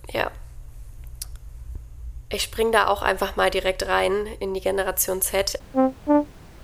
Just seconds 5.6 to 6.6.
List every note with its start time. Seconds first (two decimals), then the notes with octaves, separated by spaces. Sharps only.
5.76 C4
6.08 D4